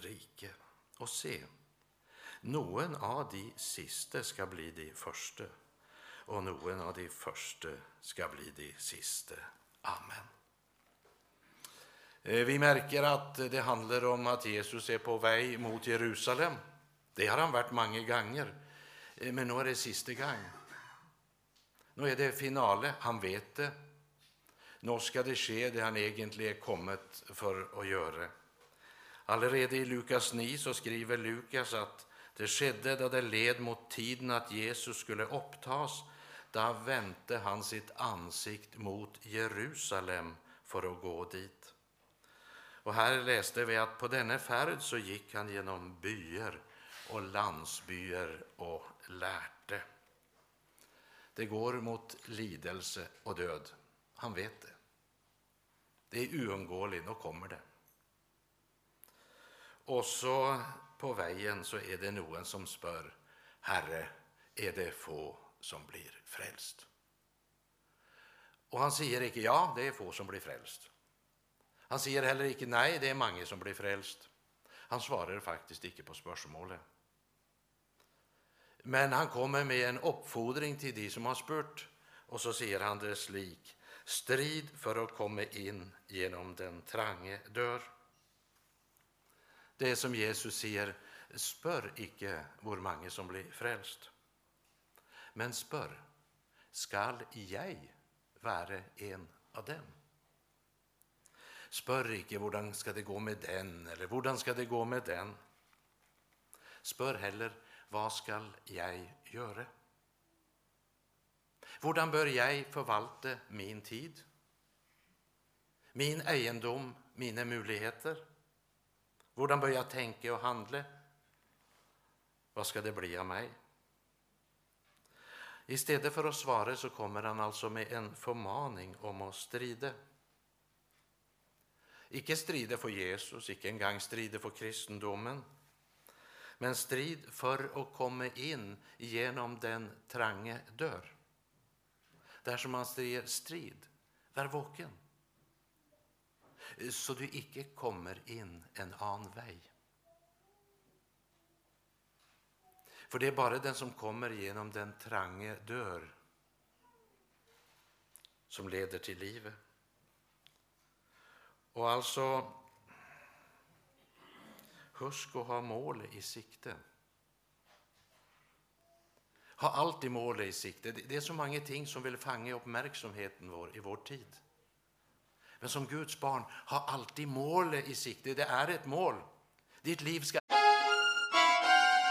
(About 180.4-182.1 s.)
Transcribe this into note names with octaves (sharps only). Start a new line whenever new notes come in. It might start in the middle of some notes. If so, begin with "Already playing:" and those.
G#4 F5 G#5
F6
E4 F5 B5 C#6 E6
F#5 G5 C6 F6 G6